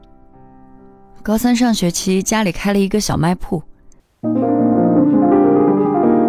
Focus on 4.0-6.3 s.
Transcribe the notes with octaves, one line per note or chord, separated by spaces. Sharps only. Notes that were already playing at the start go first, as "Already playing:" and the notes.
A#2 D#4
C4
A#3
D4
A#2 D#4
F4
F3
D#4
D3 C4
D4
G#3 C4
F4
D3 G4
A#4
D3
G#4
G3 G4
G#4
G3 G4
F4
A#3 D#4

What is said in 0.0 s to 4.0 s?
高三上学期，家里开了一个小卖铺，